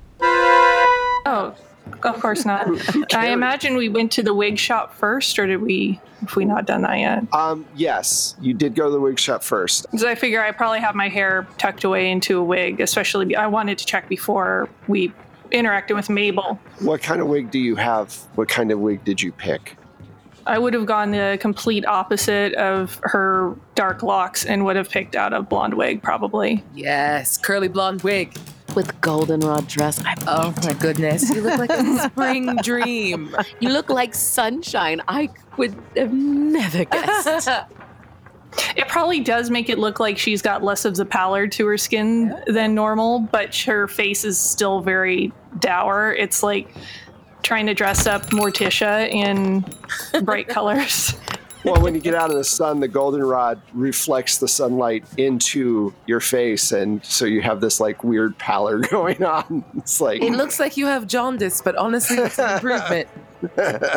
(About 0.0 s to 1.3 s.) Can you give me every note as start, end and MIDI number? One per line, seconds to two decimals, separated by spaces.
0.22 0.84 65
0.22 1.21 71
0.22 0.84 72
0.22 0.84 77
0.22 1.17 83